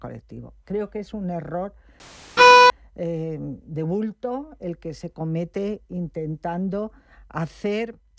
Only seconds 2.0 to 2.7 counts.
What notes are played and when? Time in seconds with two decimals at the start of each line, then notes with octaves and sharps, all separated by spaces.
2.38 B4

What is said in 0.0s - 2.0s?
colectivo. Creo que es un error